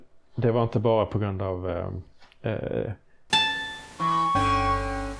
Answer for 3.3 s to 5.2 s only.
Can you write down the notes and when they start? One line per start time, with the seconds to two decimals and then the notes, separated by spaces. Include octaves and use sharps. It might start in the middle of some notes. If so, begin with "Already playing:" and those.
3.33 A5
4.00 E3 C#6
4.35 G1 D3 C#4 G5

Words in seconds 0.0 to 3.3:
det var inte bara på grund av eh, eh,